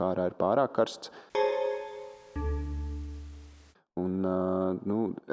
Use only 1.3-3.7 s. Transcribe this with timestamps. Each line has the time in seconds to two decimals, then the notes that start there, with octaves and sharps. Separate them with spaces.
1.35 G#4 C5 C#5 A5 A#5
2.36 D2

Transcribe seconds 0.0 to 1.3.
kā ārā ir pārāk karsts.